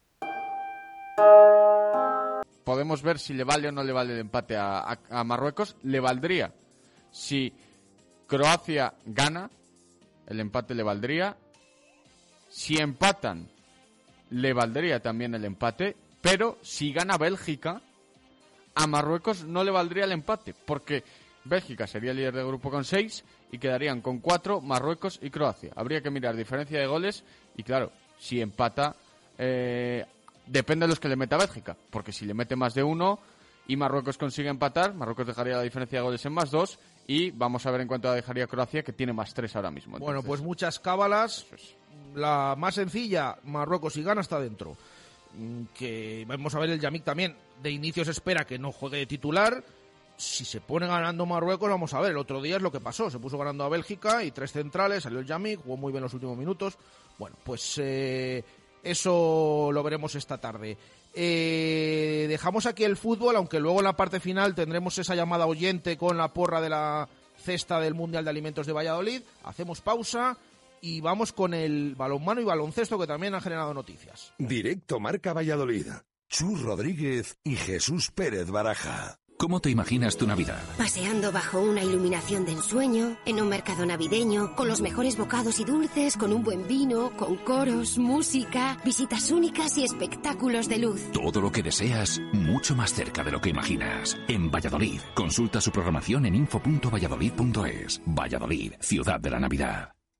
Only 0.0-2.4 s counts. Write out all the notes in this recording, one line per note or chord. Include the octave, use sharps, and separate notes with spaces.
G5
G#3
C4